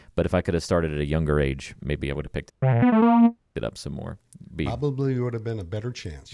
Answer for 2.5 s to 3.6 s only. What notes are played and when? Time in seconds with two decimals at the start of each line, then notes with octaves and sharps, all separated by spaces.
2.62 C3
2.72 A#2
2.82 B3
2.92 A3
3.02 A#3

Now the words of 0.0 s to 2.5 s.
But if I could have started at a younger age, maybe I would have picked